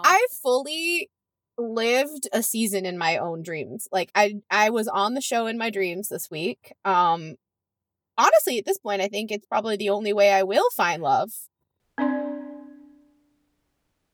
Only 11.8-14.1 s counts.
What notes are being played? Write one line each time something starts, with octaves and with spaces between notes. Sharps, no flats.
C4 D4 D5 C6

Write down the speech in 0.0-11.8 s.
I fully lived a season in my own dreams. Like I I was on the show in my dreams this week. Um honestly at this point I think it's probably the only way I will find love